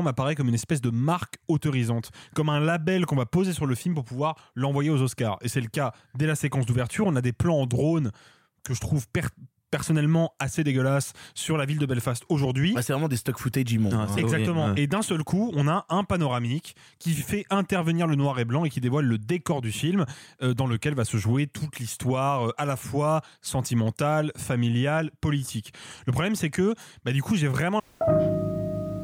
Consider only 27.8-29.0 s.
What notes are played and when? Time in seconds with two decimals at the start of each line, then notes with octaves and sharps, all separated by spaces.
28.01 E5
28.07 A1 G#2 D#3 F#3 D#5